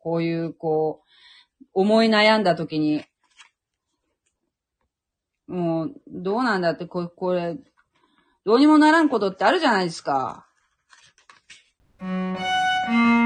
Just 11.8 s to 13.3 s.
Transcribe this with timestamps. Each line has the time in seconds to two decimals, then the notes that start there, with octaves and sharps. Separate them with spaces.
12.01 F#3
12.39 F#5
12.88 A#3